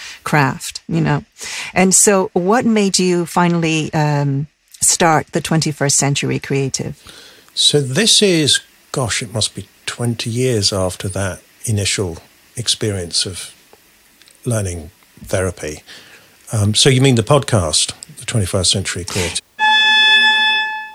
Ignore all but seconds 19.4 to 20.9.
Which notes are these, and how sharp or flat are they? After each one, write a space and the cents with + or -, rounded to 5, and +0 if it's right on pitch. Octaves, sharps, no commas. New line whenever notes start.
A5 -30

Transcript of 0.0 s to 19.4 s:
craft, you know. And so, what made you finally um, start the 21st Century Creative? So this is, gosh, it must be 20 years after that initial experience of learning therapy. Um, so you mean the podcast, the 21st Century Creative?